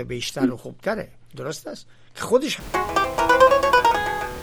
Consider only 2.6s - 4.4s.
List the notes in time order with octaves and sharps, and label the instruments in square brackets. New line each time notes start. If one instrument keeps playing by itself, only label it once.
[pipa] G#3 F#4
E3
G4
C4
E3 A#4
B4
C4
C5
E3 C#5
B2 C#5
B4
B2
A#4
B3 G#4
B2
B2